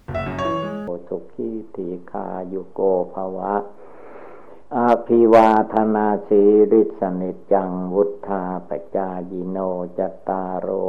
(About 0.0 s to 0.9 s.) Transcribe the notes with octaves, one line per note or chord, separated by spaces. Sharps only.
F#1
E5
F#2
C#5
E3
G#3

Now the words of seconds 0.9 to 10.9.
สุขีติคายุโกภวะอาภิวาธนาสีริสนิจังวุธาปจายิโนจตารโอ